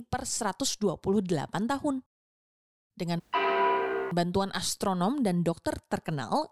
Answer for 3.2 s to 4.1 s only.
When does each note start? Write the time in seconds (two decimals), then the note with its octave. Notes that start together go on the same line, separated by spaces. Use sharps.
3.34 C2 G4 F5 B5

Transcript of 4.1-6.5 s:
bantuan astronom dan dokter terkenal